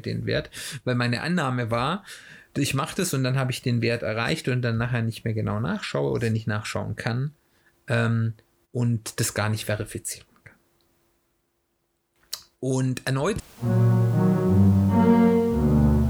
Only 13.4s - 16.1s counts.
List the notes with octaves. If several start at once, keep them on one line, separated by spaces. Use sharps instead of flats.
A#2 F#3
D#3 F#3
G2
F#3 A#3
D2 B2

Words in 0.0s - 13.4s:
den Wert, weil meine Annahme war, ich mache das und dann habe ich den Wert erreicht und dann nachher nicht mehr genau nachschaue oder nicht nachschauen kann ähm, und das gar nicht verifizieren kann. Und erneut